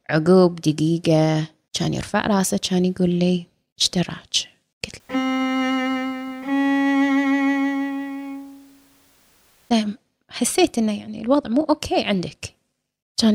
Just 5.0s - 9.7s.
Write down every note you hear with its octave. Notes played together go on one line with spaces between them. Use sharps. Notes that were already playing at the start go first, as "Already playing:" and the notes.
C4
C#4